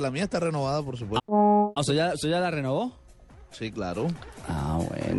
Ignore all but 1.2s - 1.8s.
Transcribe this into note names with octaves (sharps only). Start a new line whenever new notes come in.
G#3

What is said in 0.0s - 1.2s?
La mía está renovada, por supuesto.